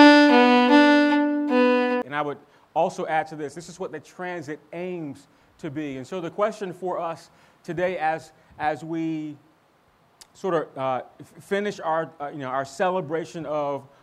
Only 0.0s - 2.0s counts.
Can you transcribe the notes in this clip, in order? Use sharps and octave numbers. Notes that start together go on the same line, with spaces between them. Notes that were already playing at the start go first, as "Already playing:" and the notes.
Already playing: D4
B3
D4
B3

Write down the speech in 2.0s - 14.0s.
And I would also add to this this is what the transit aims to be. And so the question for us today, as, as we sort of uh, finish our, uh, you know, our celebration of,